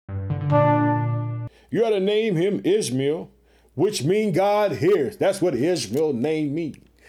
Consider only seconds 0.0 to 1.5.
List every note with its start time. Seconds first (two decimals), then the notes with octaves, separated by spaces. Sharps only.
0.09 G2
0.30 D3
0.41 D3
0.52 A#2 D4